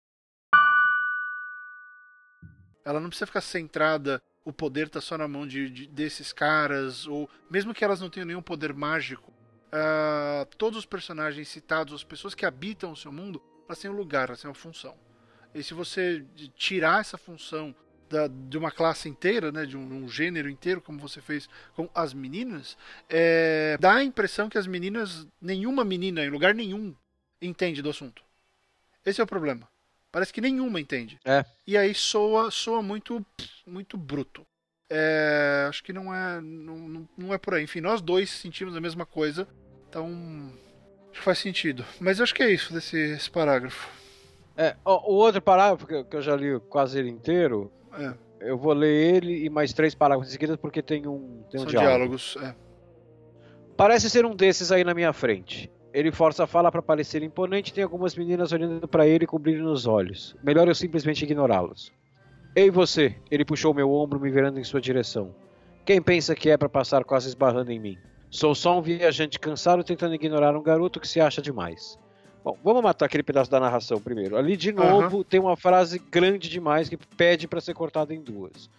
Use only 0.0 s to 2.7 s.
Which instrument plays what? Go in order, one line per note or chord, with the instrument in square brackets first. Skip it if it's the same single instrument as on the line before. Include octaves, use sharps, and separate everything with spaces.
[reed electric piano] D6 F#6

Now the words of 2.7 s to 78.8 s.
Ela não precisa ficar centrada, o poder tá só na mão de, de desses caras, ou mesmo que elas não tenham nenhum poder mágico, uh, todos os personagens citados, as pessoas que habitam o seu mundo, elas têm um lugar, elas têm uma função. E se você tirar essa função da, de uma classe inteira, né, de um, um, gênero inteiro, como você fez com as meninas, é, dá a impressão que as meninas, nenhuma menina em lugar nenhum entende do assunto. Esse é o problema. Parece que nenhuma entende. É. E aí soa, soa muito, muito bruto. É, acho que não é, não, não é por aí. Enfim, nós dois sentimos a mesma coisa, então acho que faz sentido. Mas acho que é isso desse parágrafo. É, ó, o outro parágrafo que eu já li quase ele inteiro, é. eu vou ler ele e mais três parágrafos em seguida porque tem um, tem um São diálogo. diálogos. É. Parece ser um desses aí na minha frente. Ele força a fala para parecer imponente, tem algumas meninas olhando para ele com brilho nos olhos. Melhor eu simplesmente ignorá-los. Ei você, ele puxou meu ombro me virando em sua direção. Quem pensa que é para passar quase esbarrando em mim? Sou só um viajante cansado tentando ignorar um garoto que se acha demais. Bom, vamos matar aquele pedaço da narração primeiro. Ali, de novo, uhum. tem uma frase grande demais que pede para ser cortada em duas.